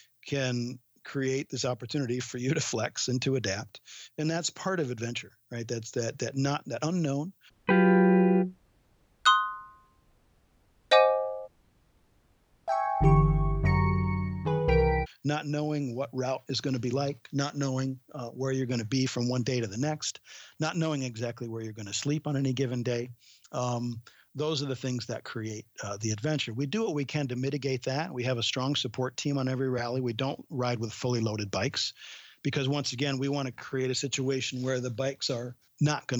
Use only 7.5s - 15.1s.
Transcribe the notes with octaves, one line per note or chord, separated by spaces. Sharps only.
F#3 F4 G4 B4
C6 D#6 F#6
C5 D#5 F#5 G#5 D6 D#7
E5 G5 G#5 C#6
G1 D3 E3 G4 C#6
F#2 D3 F#3 A#5 C#6 C#7
D#3 G#4 B4
C2 E3 A#4 G5 B6 D7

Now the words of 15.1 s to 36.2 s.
not knowing what route is going to be like, not knowing uh, where you're going to be from one day to the next, not knowing exactly where you're going to sleep on any given day. Um, those are the things that create uh, the adventure. We do what we can to mitigate that. We have a strong support team on every rally. We don't ride with fully loaded bikes because once again we want to create a situation where the bikes are not going